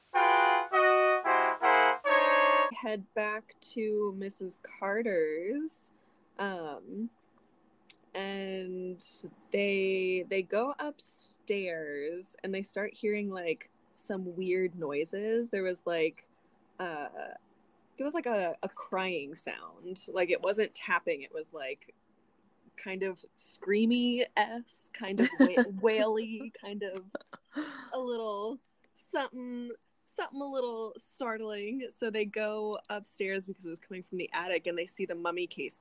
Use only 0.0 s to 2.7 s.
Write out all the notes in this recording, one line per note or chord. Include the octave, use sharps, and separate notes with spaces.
F4 F#4 G#4 B4 F#5 G5
F#4 D#5
G#3 E4 F#4 G4 C5 G5
A#3 E4 G#4 A#4 C5 F#5
D4 D#4 C5 C#5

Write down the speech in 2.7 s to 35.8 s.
head back to Mrs. Carter's, um, and they they go upstairs and they start hearing like some weird noises. There was like, uh, it was like a, a crying sound. Like it wasn't tapping. It was like kind of screamy s, kind of wa- waily, kind of a little something something a little startling so they go upstairs because it was coming from the attic and they see the mummy case